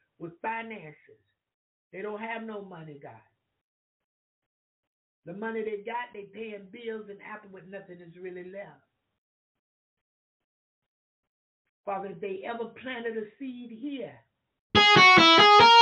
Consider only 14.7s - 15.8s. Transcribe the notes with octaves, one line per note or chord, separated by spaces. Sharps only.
G#4
F#4
E4
G#4
A#4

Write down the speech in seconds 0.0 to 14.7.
with finances, they don't have no money, God. The money they got, they paying bills, and afterward nothing is really left. Father, if they ever planted a seed here,